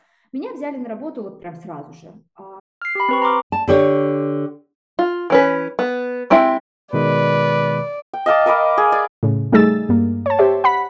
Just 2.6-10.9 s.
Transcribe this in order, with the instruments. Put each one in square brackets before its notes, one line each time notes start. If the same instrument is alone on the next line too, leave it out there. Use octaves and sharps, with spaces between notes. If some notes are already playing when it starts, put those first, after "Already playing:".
[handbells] F6 C7
G4 B5
C4 B4 C#6
A#5 C6 D6 F6
[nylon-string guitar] A5
D3 G4 C#5
[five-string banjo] F4
E3 C#4 B4
B3
G#3 C4 E4 G4 E5
[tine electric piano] B2 D#3 G#3 [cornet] B4 [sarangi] D5
[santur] G5
D#5 F5 A5 D6
A#4 D#5 B5 D6
G#4
D5
[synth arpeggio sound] A2 C#3
G3 A3 D#4 G#4 E6 A6
G2 A#3
C#5 A5
G4 C5 C#5 E5
F#5 B5 B6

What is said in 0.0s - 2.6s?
Меня взяли на работу вот прям сразу же.